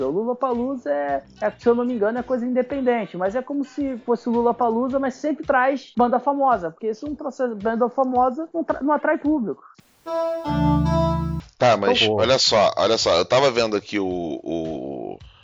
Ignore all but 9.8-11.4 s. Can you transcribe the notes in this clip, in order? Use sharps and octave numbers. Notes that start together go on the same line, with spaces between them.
E4
D2 C#3 E3 A3 D4
E4